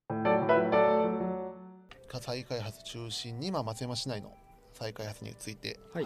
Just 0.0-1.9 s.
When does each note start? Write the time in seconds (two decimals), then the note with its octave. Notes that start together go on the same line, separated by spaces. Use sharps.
0.10 A2
0.25 F#3 A4 D5
0.42 A2
0.49 B4 E5
0.57 F#3
0.72 F#3 A4 D5
0.88 A3
1.04 F#3
1.20 F#3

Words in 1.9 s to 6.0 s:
再開発中心に、まあ、松山市内の再開発について、はい。